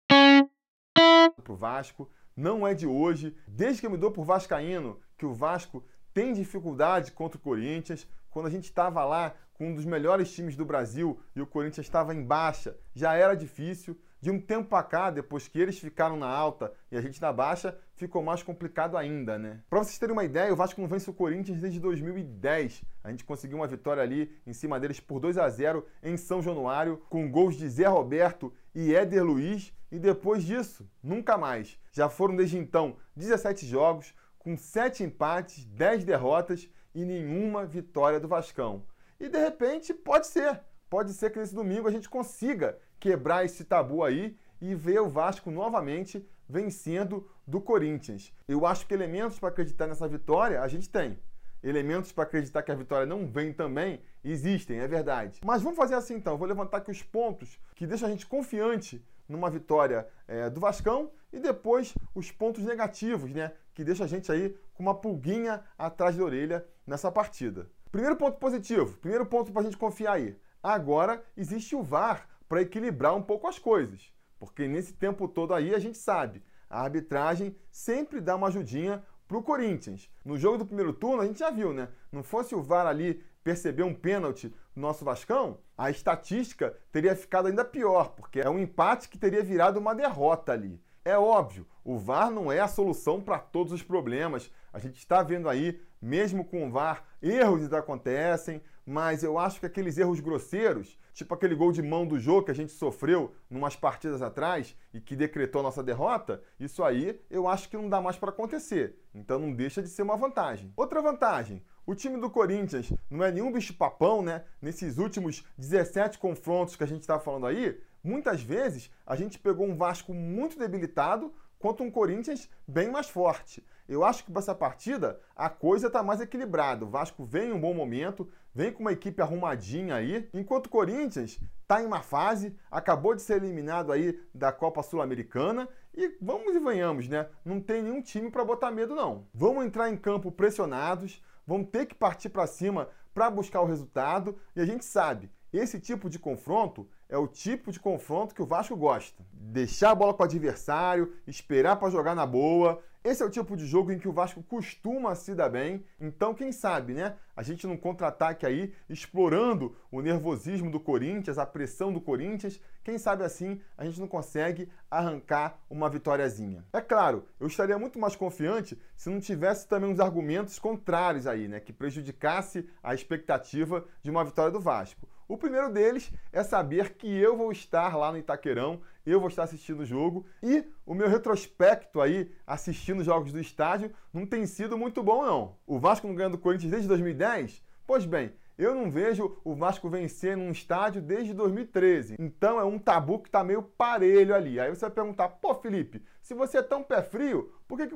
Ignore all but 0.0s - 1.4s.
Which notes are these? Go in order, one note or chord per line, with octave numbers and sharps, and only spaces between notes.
C#4
E4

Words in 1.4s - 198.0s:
para o Vasco. Não é de hoje, desde que eu me dou por vascaíno, que o Vasco tem dificuldade contra o Corinthians. Quando a gente estava lá com um dos melhores times do Brasil e o Corinthians estava em baixa, já era difícil. De um tempo para cá, depois que eles ficaram na alta e a gente na baixa, ficou mais complicado ainda, né? Para vocês terem uma ideia, o Vasco não vence o Corinthians desde 2010. A gente conseguiu uma vitória ali em cima deles por 2 a 0 em São Januário, com gols de Zé Roberto e Éder Luiz. E depois disso, nunca mais. Já foram desde então 17 jogos, com 7 empates, 10 derrotas e nenhuma vitória do Vascão. E de repente pode ser, pode ser que nesse domingo a gente consiga quebrar esse tabu aí e ver o Vasco novamente vencendo do Corinthians. Eu acho que elementos para acreditar nessa vitória a gente tem. Elementos para acreditar que a vitória não vem também existem, é verdade. Mas vamos fazer assim então. vou levantar aqui os pontos que deixam a gente confiante numa vitória é, do Vascão e depois os pontos negativos, né? Que deixa a gente aí com uma pulguinha atrás da orelha nessa partida. Primeiro ponto positivo, primeiro ponto para a gente confiar aí. Agora existe o VAR para equilibrar um pouco as coisas. Porque nesse tempo todo aí a gente sabe, a arbitragem sempre dá uma ajudinha para o Corinthians. No jogo do primeiro turno a gente já viu, né? Não fosse o VAR ali perceber um pênalti no nosso Vascão, a estatística teria ficado ainda pior, porque é um empate que teria virado uma derrota ali. É óbvio, o VAR não é a solução para todos os problemas. A gente está vendo aí, mesmo com o VAR, erros acontecem, mas eu acho que aqueles erros grosseiros, tipo aquele gol de mão do jogo que a gente sofreu numas partidas atrás e que decretou a nossa derrota, isso aí eu acho que não dá mais para acontecer. Então não deixa de ser uma vantagem. Outra vantagem, o time do Corinthians não é nenhum bicho-papão, né? Nesses últimos 17 confrontos que a gente está falando aí, muitas vezes a gente pegou um Vasco muito debilitado contra um Corinthians bem mais forte. Eu acho que para essa partida a coisa está mais equilibrada. O Vasco vem em um bom momento, vem com uma equipe arrumadinha aí, enquanto o Corinthians está em uma fase, acabou de ser eliminado aí da Copa Sul-Americana e vamos e venhamos, né? Não tem nenhum time para botar medo não. Vamos entrar em campo pressionados, vamos ter que partir para cima para buscar o resultado e a gente sabe, esse tipo de confronto é o tipo de confronto que o Vasco gosta. Deixar a bola com o adversário, esperar para jogar na boa. Esse é o tipo de jogo em que o Vasco costuma se dar bem. Então, quem sabe, né? A gente num contra-ataque aí, explorando o nervosismo do Corinthians, a pressão do Corinthians, quem sabe assim a gente não consegue arrancar uma vitóriazinha. É claro, eu estaria muito mais confiante se não tivesse também uns argumentos contrários aí, né? Que prejudicasse a expectativa de uma vitória do Vasco. O primeiro deles é saber que eu vou estar lá no Itaquerão, eu vou estar assistindo o jogo e o meu retrospecto aí assistindo jogos do estádio não tem sido muito bom não. O Vasco não ganha do Corinthians desde 2010? Pois bem, eu não vejo o Vasco vencer num estádio desde 2013. Então é um tabu que tá meio parelho ali. Aí você vai perguntar, pô, Felipe, se você é tão pé frio, por que, que